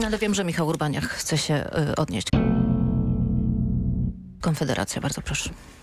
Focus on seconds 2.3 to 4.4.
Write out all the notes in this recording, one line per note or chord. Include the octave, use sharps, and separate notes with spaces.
F1 B1 A3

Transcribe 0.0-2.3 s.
No ale wiem, że Michał Urbaniak chce się y, odnieść.